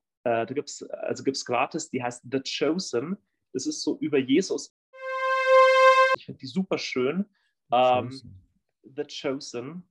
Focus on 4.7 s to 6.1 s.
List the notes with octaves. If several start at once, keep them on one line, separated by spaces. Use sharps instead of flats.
C5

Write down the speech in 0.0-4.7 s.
äh, da gibt's, also gibt es gratis, die heißt The Chosen. Das ist so über Jesus.